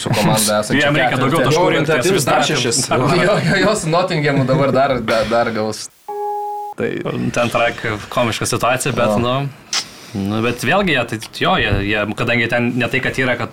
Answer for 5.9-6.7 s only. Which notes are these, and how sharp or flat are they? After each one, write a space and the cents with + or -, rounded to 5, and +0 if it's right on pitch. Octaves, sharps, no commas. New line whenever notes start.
G#4 -20 G#5 +0